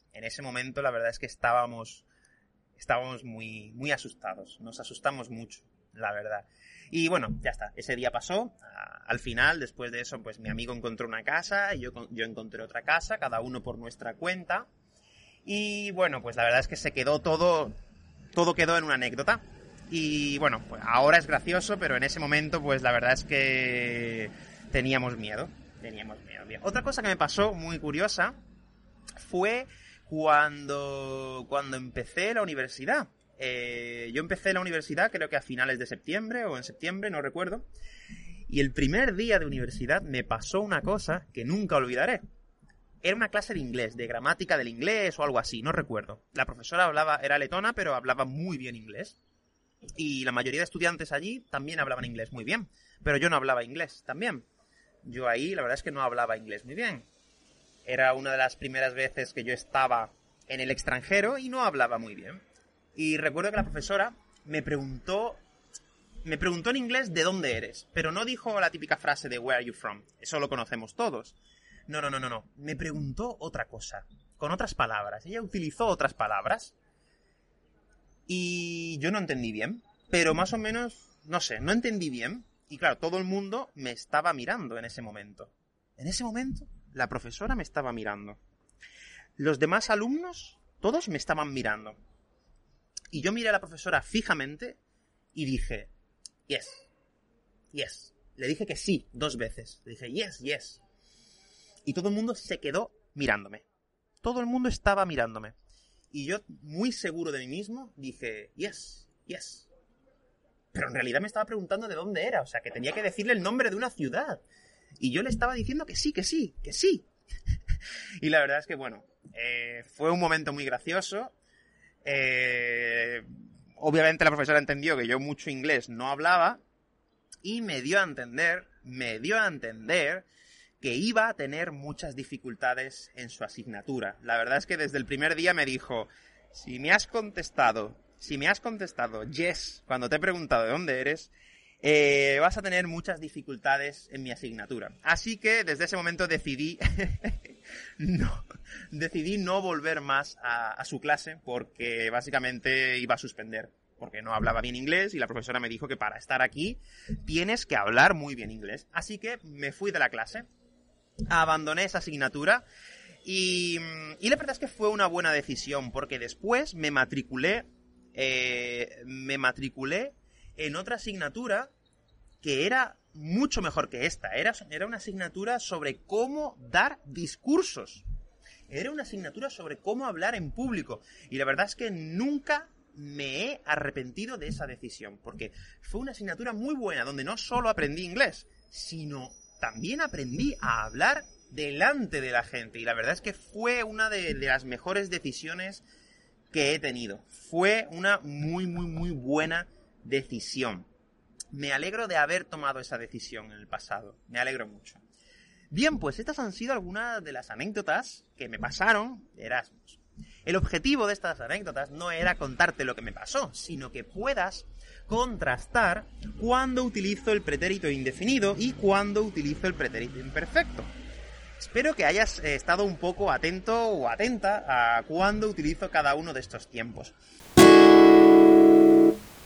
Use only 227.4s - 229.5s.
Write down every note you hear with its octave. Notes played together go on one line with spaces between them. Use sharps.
D3 G#3 E4 F#4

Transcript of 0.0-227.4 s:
En ese momento, la verdad es que estábamos, estábamos muy, muy asustados. Nos asustamos mucho, la verdad. Y bueno, ya está. Ese día pasó. Al final, después de eso, pues mi amigo encontró una casa y yo, yo encontré otra casa, cada uno por nuestra cuenta. Y bueno, pues la verdad es que se quedó todo, todo quedó en una anécdota. Y bueno, pues ahora es gracioso, pero en ese momento, pues la verdad es que teníamos miedo teníamos miedo. Otra cosa que me pasó muy curiosa fue cuando, cuando empecé la universidad. Eh, yo empecé la universidad creo que a finales de septiembre o en septiembre, no recuerdo. Y el primer día de universidad me pasó una cosa que nunca olvidaré. Era una clase de inglés, de gramática del inglés o algo así, no recuerdo. La profesora hablaba, era letona, pero hablaba muy bien inglés. Y la mayoría de estudiantes allí también hablaban inglés muy bien. Pero yo no hablaba inglés también. Yo ahí, la verdad es que no hablaba inglés muy bien. Era una de las primeras veces que yo estaba en el extranjero y no hablaba muy bien. Y recuerdo que la profesora me preguntó, me preguntó en inglés de dónde eres, pero no dijo la típica frase de where are you from. Eso lo conocemos todos. No, no, no, no, no. Me preguntó otra cosa, con otras palabras. Ella utilizó otras palabras y yo no entendí bien, pero más o menos, no sé, no entendí bien, y claro, todo el mundo me estaba mirando en ese momento. En ese momento, la profesora me estaba mirando. Los demás alumnos, todos me estaban mirando. Y yo miré a la profesora fijamente y dije, yes, yes. Le dije que sí dos veces. Le dije, yes, yes. Y todo el mundo se quedó mirándome. Todo el mundo estaba mirándome. Y yo, muy seguro de mí mismo, dije, yes, yes, pero en realidad me estaba preguntando de dónde era, o sea, que tenía que decirle el nombre de una ciudad. Y yo le estaba diciendo que sí, que sí, que sí. y la verdad es que, bueno, eh, fue un momento muy gracioso. Eh, obviamente la profesora entendió que yo mucho inglés no hablaba y me dio a entender, me dio a entender que iba a tener muchas dificultades en su asignatura. La verdad es que desde el primer día me dijo, si me has contestado si me has contestado yes cuando te he preguntado de dónde eres, eh, vas a tener muchas dificultades en mi asignatura. Así que desde ese momento decidí no, decidí no volver más a, su clase porque básicamente iba a suspender. Porque no hablaba bien inglés y la profesora me dijo que para estar aquí tienes que hablar muy bien inglés. Así que me fui de la clase, abandoné esa asignatura y, y la verdad es que fue una buena decisión porque después me matriculé eh, me matriculé en otra asignatura que era mucho mejor que esta. Era, era una asignatura sobre cómo dar discursos. Era una asignatura sobre cómo hablar en público. Y la verdad es que nunca me he arrepentido de esa decisión, porque fue una asignatura muy buena, donde no solo aprendí inglés, sino también aprendí a hablar delante de la gente. Y la verdad es que fue una de, las mejores decisiones que he tenido. Fue una muy, muy, muy buena decisión. Me alegro de haber tomado esa decisión en el pasado. Me alegro mucho. Bien, pues estas han sido algunas de las anécdotas que me pasaron de Erasmus. El objetivo de estas anécdotas no era contarte lo que me pasó, sino que puedas contrastar cuando utilizo el pretérito indefinido y cuando utilizo el pretérito imperfecto. Espero que hayas eh, estado un poco atento o atenta a cuándo utilizo cada uno de estos tiempos.